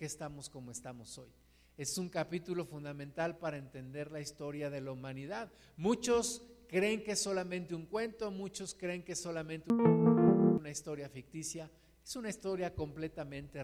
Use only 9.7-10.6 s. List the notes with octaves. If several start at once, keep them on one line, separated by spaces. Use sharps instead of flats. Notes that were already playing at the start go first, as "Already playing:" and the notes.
Already playing: A#3
A#4
E3 A4
A#3
F4
G3